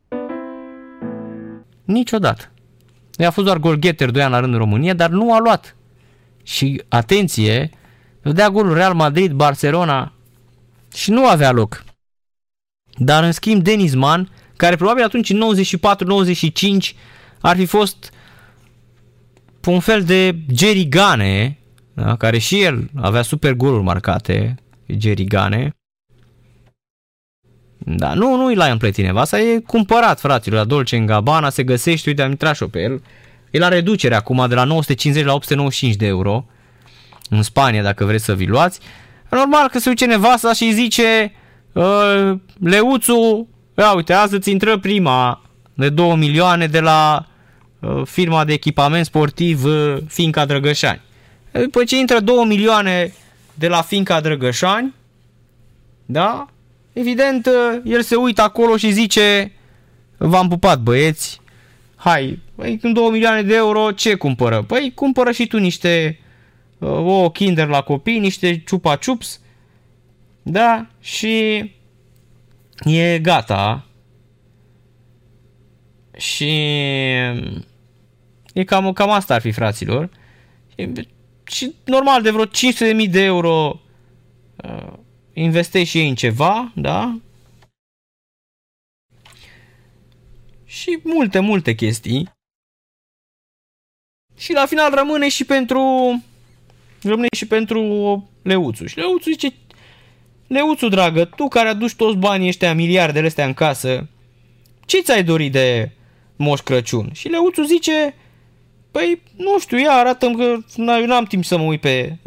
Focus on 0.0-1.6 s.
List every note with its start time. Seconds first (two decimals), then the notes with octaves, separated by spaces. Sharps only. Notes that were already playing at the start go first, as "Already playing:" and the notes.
0.12 B3 D4
0.29 C4 E4
1.01 A2 E3 B3